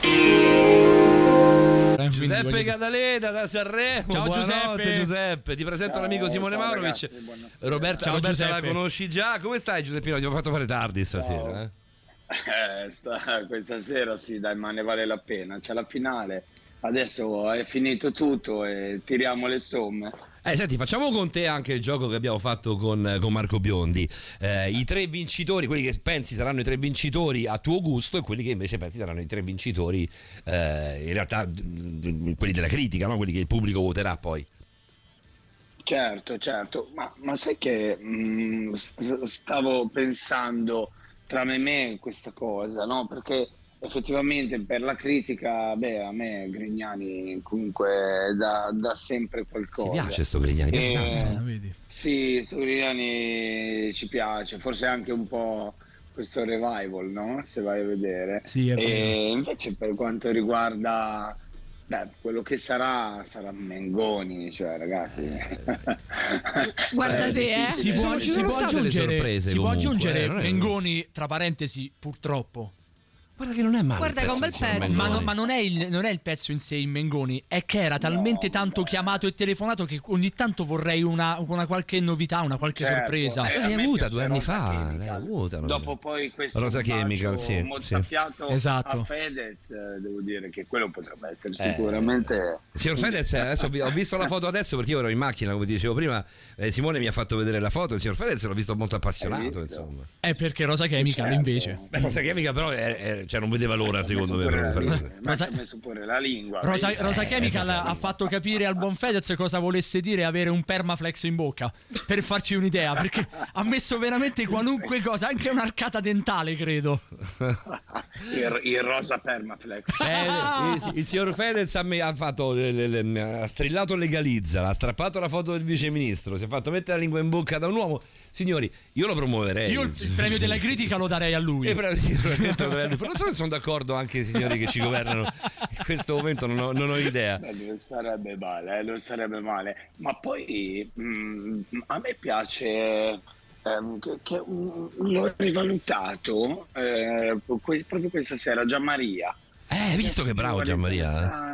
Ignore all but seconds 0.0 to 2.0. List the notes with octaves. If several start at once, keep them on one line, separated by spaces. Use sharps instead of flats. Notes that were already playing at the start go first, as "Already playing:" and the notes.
D#3 F4
G#3
C4
G#4
F4
G#3
C4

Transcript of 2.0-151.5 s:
Eh? Giuseppe voglio Cadaleda da Sanremo. Ciao, Giuseppe. Giuseppe. Ti presento Ciao, l'amico Simone ciao, Maurovic. ragazzi. Roberta, Ciao, Roberta la conosci già. Come stai Giuseppino? Ti ho fatto fare tardi stasera. Eh? Eh, sta- questa sera sì, dai, ma ne vale la pena. C'è la finale. Adesso è finito tutto e tiriamo le somme. Eh, senti, facciamo con te anche il gioco che abbiamo fatto con, con Marco Biondi. Eh, I tre vincitori, quelli che pensi saranno i tre vincitori a tuo gusto e quelli che invece pensi saranno i tre vincitori, eh, in realtà quelli della critica, no? quelli che il pubblico voterà poi. Certo, certo, ma, ma sai che mm, s- stavo pensando tra me e me questa cosa, no? Perché effettivamente per la critica, beh, a me Grignani comunque dà, dà sempre qualcosa. Ti piace sto Grignani? Eh, Tanto. vedi. Sì, su Grignani ci piace, forse anche un po' questo revival, no? Se vai a vedere. Sì, è vero. e invece per quanto riguarda beh, quello che sarà, sarà Mengoni, cioè ragazzi. Guarda te, eh. Si può, si può aggiungere, sorprese si può aggiungere eh, Mengoni, tra parentesi, purtroppo. Guarda che non è male. Guarda che è un bel pezzo. Ma, no- ma non, è il, non è il pezzo in sé in Mengoni, è che era talmente tanto chiamato e telefonato che ogni tanto vorrei una, una qualche novità, una qualche Certo. sorpresa. Eh, L'hai avuta due anni fa. Chemical. l'hai avuta, Dopo poi questo Rosa Chemical, sì, mozzafiato Esatto. a Fedez, eh, devo dire che quello potrebbe essere Eh. sicuramente Signor Fedez, adesso ho vi- ho visto la foto adesso perché io ero in macchina, come ti dicevo prima. eh, Simone mi ha fatto vedere la foto. Il signor Fedez l'ho visto molto appassionato. Insomma. È perché Rosa Chemical Certo. invece. Beh, Rosa Chemica, però, è- è- cioè, non vedeva l'ora, secondo me. Messo per Rosa- ha messo pure la lingua Rosa? Rosa Eh, Chemical esatto. ha fatto capire al buon Fedez cosa volesse dire avere un permaflex in bocca per farci un'idea perché ha messo veramente qualunque cosa anche un'arcata dentale credo il, il rosa permaflex Eh, il, il signor Fedez ha, me- ha fatto le- le- le- ha strillato legalizza, ha strappato la foto del viceministro, si è fatto mettere la lingua in bocca da un uomo. Signori, io lo promuoverei. io il, premio della critica lo darei a lui Eh, però, io so se sono d'accordo anche i signori che ci governano in questo momento, non ho, non ho idea. Beh, non sarebbe male, eh, non sarebbe male. Ma poi mm, a me piace ehm, che, mm, l'ho rivalutato eh, proprio questa sera, Gianmaria. Eh, visto che bravo Gianmaria?